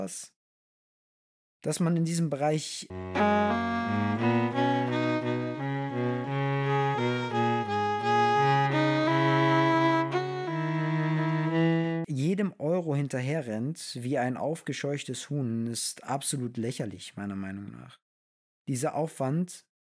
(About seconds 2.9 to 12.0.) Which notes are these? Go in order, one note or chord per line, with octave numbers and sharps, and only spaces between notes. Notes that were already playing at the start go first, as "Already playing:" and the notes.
Already playing: F#2
G#3
A#3
G#2
A#2 B3
B2 C#4
D#4
B2 D#4
C#3 C#4
B2
C#3
G#4
B2 A#4
A#2 G#4
G#2 G#4
A#2 G#4
C#3
D#4
C#3 E4
C#3
F#4
D#3 E4
E4
E3